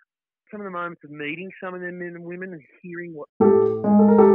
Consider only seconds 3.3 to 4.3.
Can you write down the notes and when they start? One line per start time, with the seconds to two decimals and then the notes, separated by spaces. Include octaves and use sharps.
3.40 A2 G4 A4
3.84 G#3
3.99 A4
4.08 A#4
4.18 G4 A4